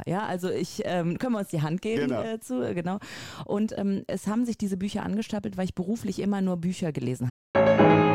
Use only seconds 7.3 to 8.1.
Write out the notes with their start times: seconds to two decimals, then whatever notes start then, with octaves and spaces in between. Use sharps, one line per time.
7.55 A1 C#5
7.66 C#5
7.78 G#2 E3 G#3 G#4
7.90 G#4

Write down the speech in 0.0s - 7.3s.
Ja, also ich ähm, können wir uns die Hand geben genau. Äh, zu, genau. Und ähm, es haben sich diese Bücher angestapelt, weil ich beruflich immer nur Bücher gelesen